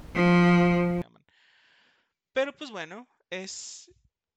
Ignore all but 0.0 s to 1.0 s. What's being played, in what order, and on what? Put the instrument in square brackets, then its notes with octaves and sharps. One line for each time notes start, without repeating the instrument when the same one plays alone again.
[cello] F3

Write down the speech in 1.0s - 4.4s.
llaman. Pero pues bueno, es